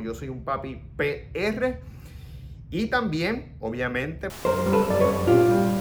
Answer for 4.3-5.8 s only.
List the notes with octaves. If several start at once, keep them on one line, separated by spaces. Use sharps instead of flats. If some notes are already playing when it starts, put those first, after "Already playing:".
F#2 A#4 C5
G3
A4 B4
F#2 D5
B4 C#5
F#2
A#2 F4 G4
G3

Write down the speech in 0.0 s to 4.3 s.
Yo Soy un Papi PR. Y también, obviamente,